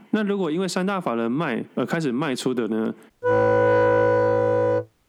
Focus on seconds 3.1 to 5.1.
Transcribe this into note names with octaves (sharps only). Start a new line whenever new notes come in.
A2 B4